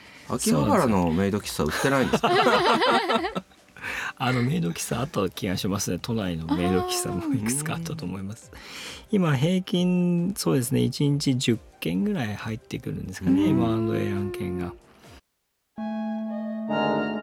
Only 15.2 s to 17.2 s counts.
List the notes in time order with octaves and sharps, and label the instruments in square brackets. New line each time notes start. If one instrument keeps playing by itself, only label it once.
[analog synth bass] A3 [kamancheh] G#5
[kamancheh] D#5
[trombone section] G#1 D3 G#3 [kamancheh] A#5 F6